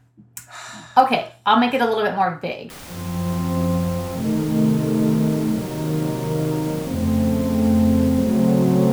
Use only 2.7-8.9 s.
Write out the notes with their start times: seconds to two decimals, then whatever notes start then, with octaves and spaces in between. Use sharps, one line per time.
2.87 F#2 F3 C4
4.21 C3 D#3 A3
5.56 C3 D#3 F#3 A#3
6.91 F2 C#3 A3 C4
8.25 C#3 F#3 A3 C4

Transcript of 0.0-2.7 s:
okay, I'll make it a little bit more vague.